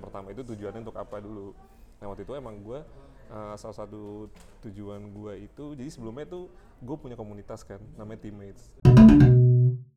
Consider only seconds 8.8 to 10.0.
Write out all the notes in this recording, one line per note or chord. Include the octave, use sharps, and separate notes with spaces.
B2
A3
D4
B2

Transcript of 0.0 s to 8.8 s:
pertama itu tujuannya untuk apa dulu. Nah waktu itu emang gue eh, salah satu tujuan gue itu, jadi sebelumnya tuh gue punya komunitas kan, namanya teammates.